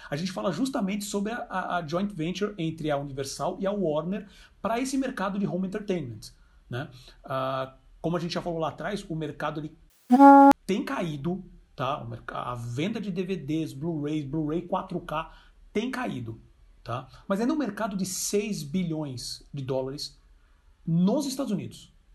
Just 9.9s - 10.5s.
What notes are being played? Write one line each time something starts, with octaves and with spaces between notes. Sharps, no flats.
B3
C#4